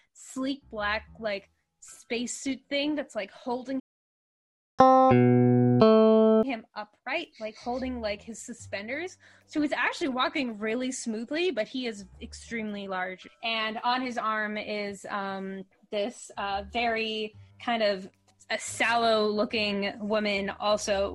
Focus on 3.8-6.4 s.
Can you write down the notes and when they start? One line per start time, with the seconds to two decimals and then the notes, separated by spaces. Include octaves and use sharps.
4.80 C4
5.11 B2
5.81 A3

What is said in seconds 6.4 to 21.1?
him upright, like holding like his suspenders. So he's actually walking really smoothly, but he is extremely large. And on his arm is um, this uh, very kind of a sallow looking woman also